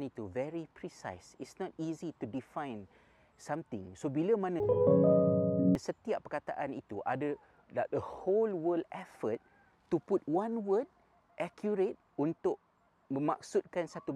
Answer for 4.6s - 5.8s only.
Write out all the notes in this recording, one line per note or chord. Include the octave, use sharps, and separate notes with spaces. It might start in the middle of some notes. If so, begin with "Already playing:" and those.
Already playing: G#2 G#4
B4
D#3 F#3 C#4 C#5
D#5
G#2
F#3 C#4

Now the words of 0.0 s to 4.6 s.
itu very precise. It's not easy to define something. So bila mana